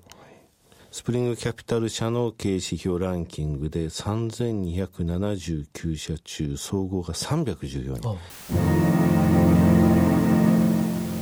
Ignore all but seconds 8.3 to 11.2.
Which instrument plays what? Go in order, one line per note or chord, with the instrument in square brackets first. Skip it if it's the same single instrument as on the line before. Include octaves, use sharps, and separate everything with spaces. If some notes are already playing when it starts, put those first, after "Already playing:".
[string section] F2 A2 C3 D#3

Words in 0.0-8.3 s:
はい スプリングキャピタル社の経営指標ランキングで3279社中総合が314人。